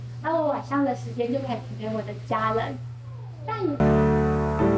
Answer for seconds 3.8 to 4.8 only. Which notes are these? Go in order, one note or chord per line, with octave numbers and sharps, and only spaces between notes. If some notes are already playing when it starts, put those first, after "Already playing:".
Already playing: D2 D3 F#3 A3 D5
A2 G3 A4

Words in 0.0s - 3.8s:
那我晚上的时间就可以陪陪我的家人。但